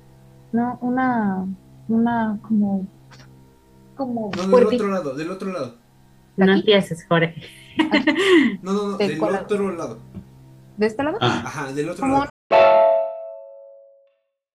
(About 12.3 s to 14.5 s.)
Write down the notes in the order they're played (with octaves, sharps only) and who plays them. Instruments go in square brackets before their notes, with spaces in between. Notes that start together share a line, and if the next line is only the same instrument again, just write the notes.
[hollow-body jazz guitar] C#5 E5 F5 A5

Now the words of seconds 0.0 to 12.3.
no, una, una como, como No, del otro lado, del otro lado. no empieces, Jorge. No, no, no, ¿De del otro lado. De este lado, Ah, Ajá, del otro como lado.